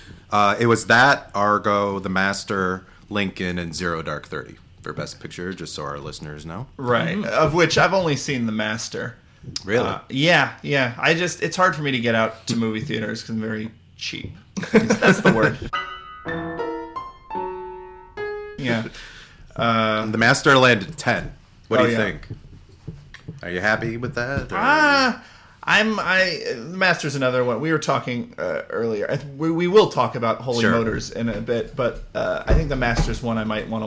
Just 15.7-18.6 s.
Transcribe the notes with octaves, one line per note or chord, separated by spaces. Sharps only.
D#6 E6 F#6 B6 F7 F#7
F1 E3 A6
E4 A#4
C6
F#3 A5
G#4